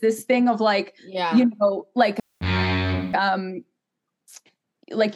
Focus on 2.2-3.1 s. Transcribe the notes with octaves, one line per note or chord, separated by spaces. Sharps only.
F#2